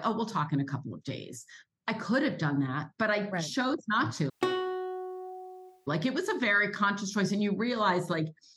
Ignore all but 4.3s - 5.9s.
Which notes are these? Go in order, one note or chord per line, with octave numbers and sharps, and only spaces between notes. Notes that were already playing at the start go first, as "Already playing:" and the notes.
F#4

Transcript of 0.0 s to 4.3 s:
oh we'll talk in a couple of days. I could have done that but i Right. chose not to.